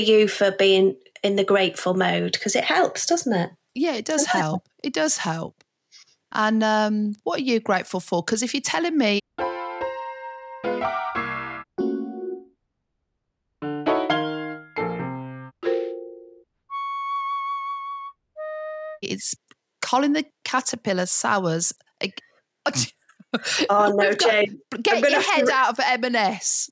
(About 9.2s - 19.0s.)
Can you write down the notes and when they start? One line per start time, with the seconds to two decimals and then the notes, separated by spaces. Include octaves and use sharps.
9.38 F4 A4 C5 G5 B5
9.81 C5 A#5
10.64 G#3 B3 F4 B4
10.81 E5 F#5 G5 A#5 D6 F6
11.15 C2 A#3 C#6 E6 G#6 C7
11.78 A3 A#3 C#4 F4 F#4 F#5
13.62 D3
13.86 D#4 E4 F#4 A4 C#5 D#5
14.09 D#3 F5 C6 F6 G#6 G7
14.76 A#1 A#3 A4 C7
14.99 C3
15.63 F4 F#4 A4 A#4 C5 G5
16.70 C#6
18.36 D#5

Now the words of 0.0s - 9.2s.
you for being in the grateful mode because it helps, doesn't it? yeah, it does help. It does help. And um, what are you grateful for? Because if you're telling me